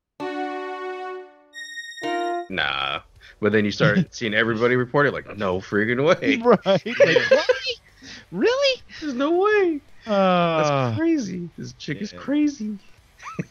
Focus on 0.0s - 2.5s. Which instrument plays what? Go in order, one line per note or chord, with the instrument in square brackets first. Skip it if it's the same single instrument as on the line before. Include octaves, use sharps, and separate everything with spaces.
[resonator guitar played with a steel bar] D4 [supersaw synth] F#4
[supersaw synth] A#6
[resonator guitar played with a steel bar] D#4 A#4 [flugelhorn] F4